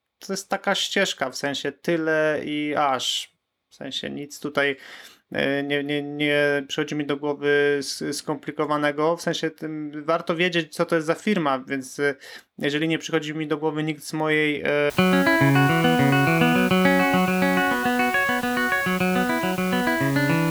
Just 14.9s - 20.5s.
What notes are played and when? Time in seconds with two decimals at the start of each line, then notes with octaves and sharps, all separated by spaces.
14.98 F#3
15.13 C#4
15.27 E4
15.41 C#3
15.55 F#4
15.69 E3
15.84 B3
15.99 C#3
16.12 F#4
16.27 E3
16.41 B3
16.55 F#3
16.71 F#3
16.85 C#4
16.99 F#4
17.14 F#3
17.28 F#3
17.42 C#4
17.57 F#4
17.71 B3
17.85 B3
17.99 F#4
18.14 C#5
18.29 B3
18.43 B3
18.57 F#4
18.72 C#5
18.86 F#3
19.00 F#3
19.16 B3
19.29 E4
19.43 F#3
19.58 F#3
19.73 B3
19.87 E4
20.01 C#3
20.16 D4
20.30 E3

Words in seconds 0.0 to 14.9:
to jest taka ścieżka, w sensie tyle i aż. W sensie nic tutaj e, nie, nie, nie przychodzi mi do głowy skomplikowanego. W sensie tym, warto wiedzieć, co to jest za firma, więc e, jeżeli nie przychodzi mi do głowy nikt z mojej, e,